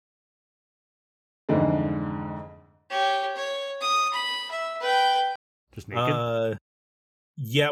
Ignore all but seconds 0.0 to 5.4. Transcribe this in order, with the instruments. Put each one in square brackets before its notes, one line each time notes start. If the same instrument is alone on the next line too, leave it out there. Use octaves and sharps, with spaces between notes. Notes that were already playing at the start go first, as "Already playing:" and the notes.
[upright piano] F2 G#2 D3 E3 G#3
[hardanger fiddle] G4 C#5
C#5
D#6
B5
E5
B4 G5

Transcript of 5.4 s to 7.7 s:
Just naked? uh yeah